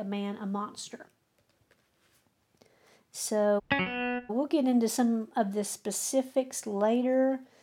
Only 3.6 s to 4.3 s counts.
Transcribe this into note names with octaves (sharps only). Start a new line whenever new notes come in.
C#4
F#3
B3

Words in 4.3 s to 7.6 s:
we'll get into some of the specifics later.